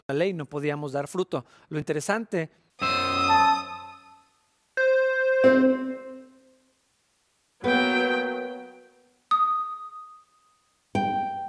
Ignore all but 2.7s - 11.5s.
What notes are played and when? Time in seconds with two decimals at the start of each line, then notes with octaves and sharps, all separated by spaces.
2.81 F#2 C5 D#6 E6
3.29 A5
4.77 C5
5.44 C4
7.64 F#3 A#3 B3 B4 G5
9.31 D#6
10.95 G5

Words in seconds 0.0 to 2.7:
la ley no podíamos dar fruto. Lo interesante